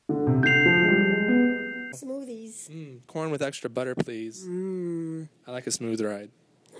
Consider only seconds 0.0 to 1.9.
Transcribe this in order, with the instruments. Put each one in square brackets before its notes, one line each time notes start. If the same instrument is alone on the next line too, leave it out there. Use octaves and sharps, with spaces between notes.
[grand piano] D3
C3
[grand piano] D3 [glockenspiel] G6 C7 F7
[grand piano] F3
G#3
G3
G#3
B3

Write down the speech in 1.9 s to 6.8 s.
Smoothies. Mm, corn with extra butter, please. Mm. I like a smooth ride.